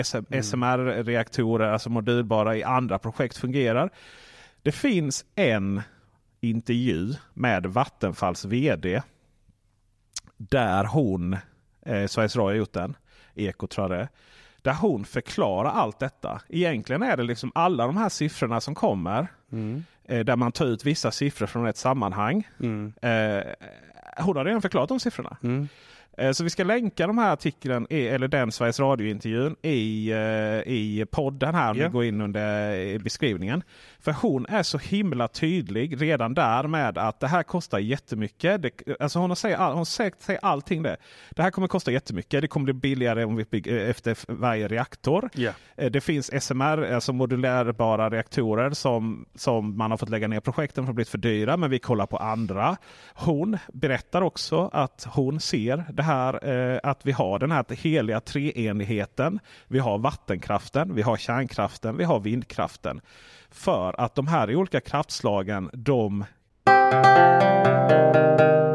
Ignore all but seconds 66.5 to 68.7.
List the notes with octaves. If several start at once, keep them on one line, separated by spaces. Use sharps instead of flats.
C4 G4
C3
G4
F3
G3
C3
D#3
D#3
D#3